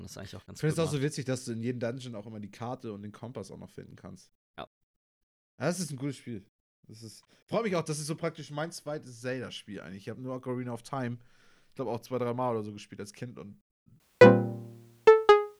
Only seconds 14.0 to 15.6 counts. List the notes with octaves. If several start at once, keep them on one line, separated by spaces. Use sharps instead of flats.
A#2 G3 C4 B4
A4
G#4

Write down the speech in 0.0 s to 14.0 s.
Das ist eigentlich auch ganz Ich finde es auch so witzig, dass du in jedem Dungeon auch immer die Karte und den Kompass auch noch finden kannst. Ja. Ja, Das ist ein gutes Spiel. Das ist. Freue mich auch, das ist so praktisch mein zweites Zelda-Spiel eigentlich. Ich habe nur Ocarina of Time, ich glaube auch zwei, drei Mal oder so gespielt als Kind und